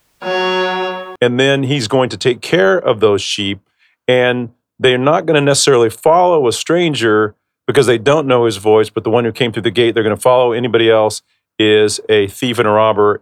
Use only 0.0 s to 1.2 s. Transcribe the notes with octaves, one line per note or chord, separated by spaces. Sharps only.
F#3 C#5